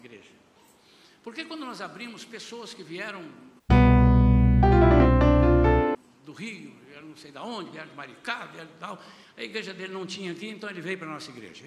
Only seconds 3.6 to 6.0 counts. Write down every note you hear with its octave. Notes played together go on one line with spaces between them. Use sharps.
C2 B2 G3 B3
G4
F4
E4
D4
C4
D4
F4
A4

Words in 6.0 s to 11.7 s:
do Rio, vieram não sei de onde, vieram de Maricá, vieram de tal, a igreja dele não tinha aqui, então ele veio para a nossa igreja.